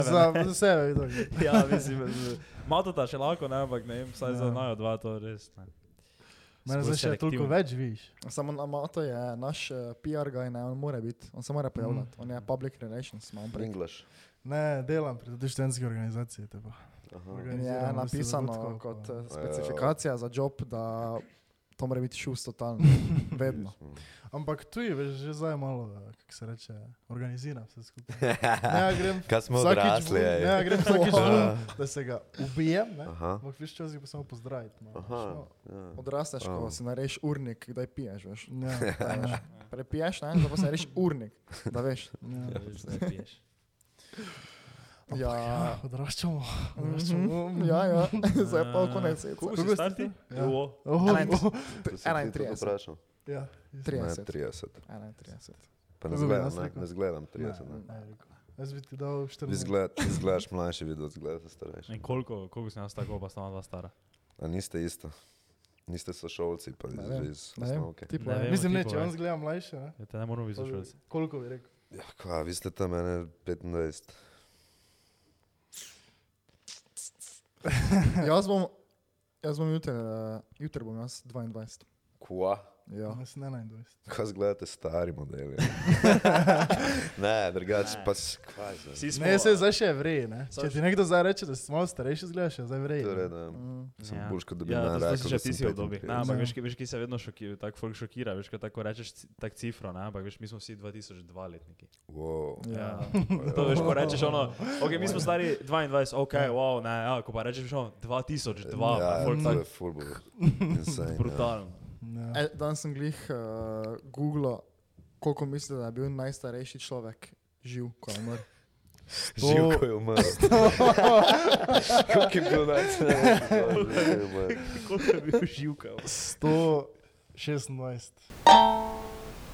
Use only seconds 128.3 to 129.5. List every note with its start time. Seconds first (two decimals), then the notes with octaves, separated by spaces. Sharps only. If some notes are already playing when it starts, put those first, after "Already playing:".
128.47 A3 G5 A#5